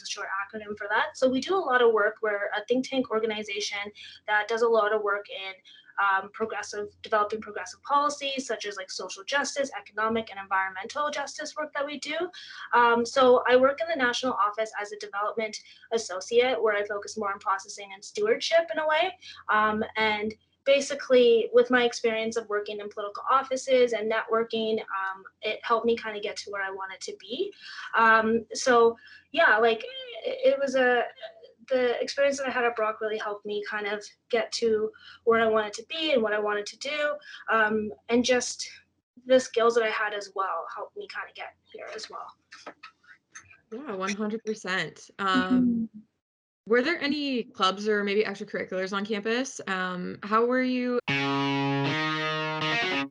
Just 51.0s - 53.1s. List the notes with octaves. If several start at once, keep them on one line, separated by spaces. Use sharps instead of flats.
C#3
D#3
D#3
A#3
F#3
C#3